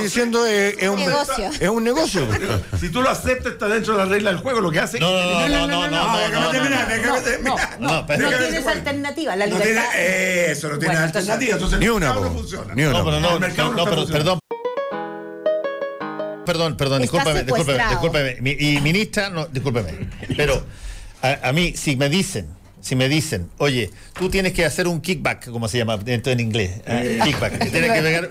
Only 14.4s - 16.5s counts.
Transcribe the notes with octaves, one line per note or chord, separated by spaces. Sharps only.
A#4
B4
C#5
E3 G#3
D#5
C#5
C#5
D#3 G#3
D#5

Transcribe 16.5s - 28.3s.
perdón, perdón, discúlpame, discúlpame, y ministra, no, discúlpame. Pero a mí, si me dicen, si me dicen, oye, tú tienes que hacer un kickback, como se llama en, en inglés, eh, kickback, tienes que pegar